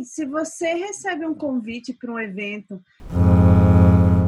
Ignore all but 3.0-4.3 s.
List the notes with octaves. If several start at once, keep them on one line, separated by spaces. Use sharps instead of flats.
F2 G#2